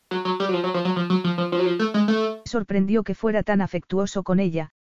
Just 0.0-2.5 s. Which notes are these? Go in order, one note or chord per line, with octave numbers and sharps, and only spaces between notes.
F#3
F#3
G3
F#3
F3
F#3
F3
F#3
F3
F#3
F3
F3
F3
F#3
F3
A3
G#3
A3